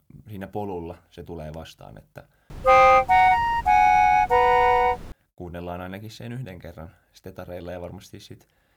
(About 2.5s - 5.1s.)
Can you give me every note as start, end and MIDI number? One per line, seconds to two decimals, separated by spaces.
2.65 2.98 72
2.65 2.98 79
2.65 2.98 87
3.08 3.30 78
3.08 3.30 82
3.31 3.58 82
3.65 4.23 78
3.65 4.23 80
4.29 4.91 71
4.29 4.91 78
4.29 4.91 82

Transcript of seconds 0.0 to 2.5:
siinä polulla se tulee vastaan, että